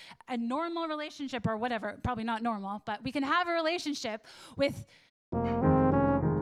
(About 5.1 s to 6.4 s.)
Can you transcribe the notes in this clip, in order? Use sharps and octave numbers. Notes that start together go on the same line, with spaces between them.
F1 A#3
F2 D#3 G#3 C4
F1 C#4
D#3 G#3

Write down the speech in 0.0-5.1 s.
a normal relationship or whatever, probably not normal, but we can have a relationship with,